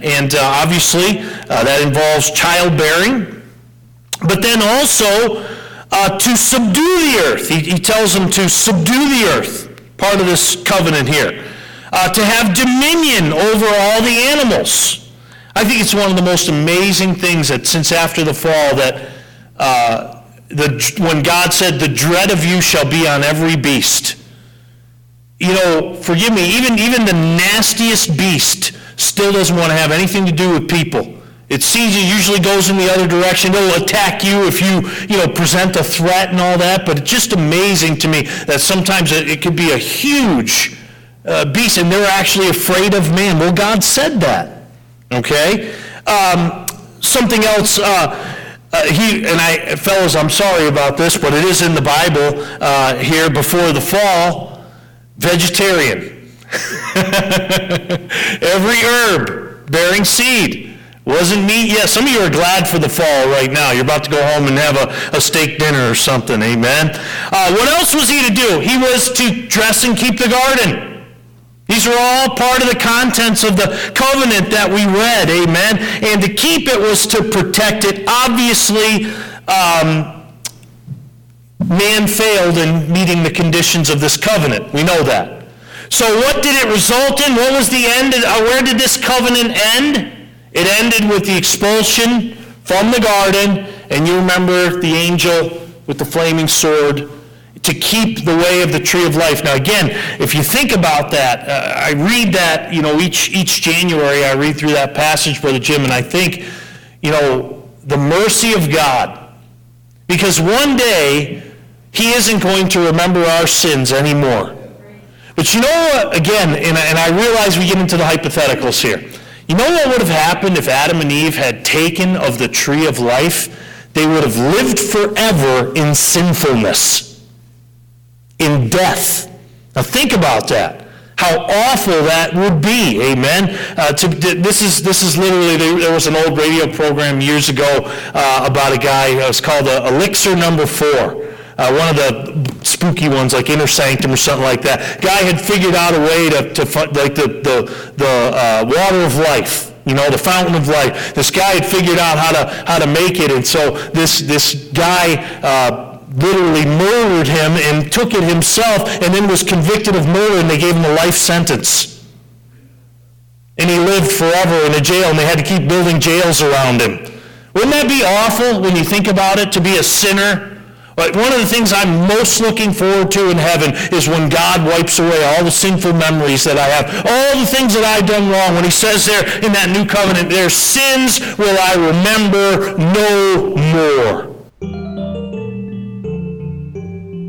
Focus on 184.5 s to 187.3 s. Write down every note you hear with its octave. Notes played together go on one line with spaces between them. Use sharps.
E2 E3 G3 G4
F5
E5
E2 E3 G3 D5
A#4
A#2 G3 A4
A#2 G3
E2 D3 F3 A4
E2 D3 F3
G2 F3 G4
F3